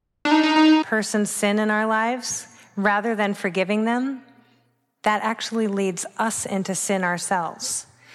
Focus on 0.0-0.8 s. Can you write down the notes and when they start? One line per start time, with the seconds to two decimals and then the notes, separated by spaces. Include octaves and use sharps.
0.25 D4
0.31 D#4
0.43 D#4
0.56 D#4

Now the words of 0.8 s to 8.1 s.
person's sin in our lives, rather than forgiving them, that actually leads us into sin ourselves.